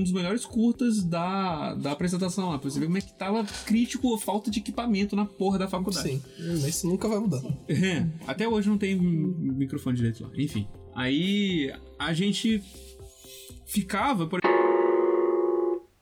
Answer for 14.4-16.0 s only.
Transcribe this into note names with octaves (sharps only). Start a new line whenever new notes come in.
F4 F#4 G#4 A#4 B4 C#5